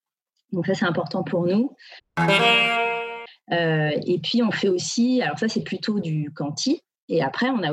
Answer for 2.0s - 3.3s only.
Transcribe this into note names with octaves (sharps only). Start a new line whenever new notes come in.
E2
G3
A#3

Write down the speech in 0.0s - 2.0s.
Donc ça, c'est important pour nous.